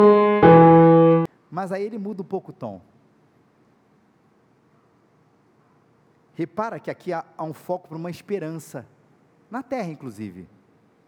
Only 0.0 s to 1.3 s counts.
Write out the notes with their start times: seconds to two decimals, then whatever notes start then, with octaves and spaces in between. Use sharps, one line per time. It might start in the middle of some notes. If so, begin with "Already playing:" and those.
Already playing: G#3
0.43 E3